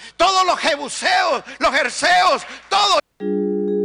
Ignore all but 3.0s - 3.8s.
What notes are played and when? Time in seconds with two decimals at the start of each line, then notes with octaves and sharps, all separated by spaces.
3.20 G3 D4 F4 G#4
3.68 G#4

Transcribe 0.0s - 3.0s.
Todos los jebuseos, los jerseos, todo